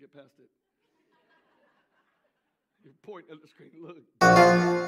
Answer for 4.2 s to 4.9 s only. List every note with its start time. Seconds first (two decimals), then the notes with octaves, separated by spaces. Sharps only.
4.21 A#1 F#4
4.36 F3 F4